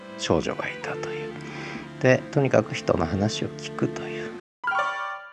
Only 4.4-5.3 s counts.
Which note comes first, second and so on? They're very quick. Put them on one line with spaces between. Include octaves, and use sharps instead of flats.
B5 F6 G5 C#6 D5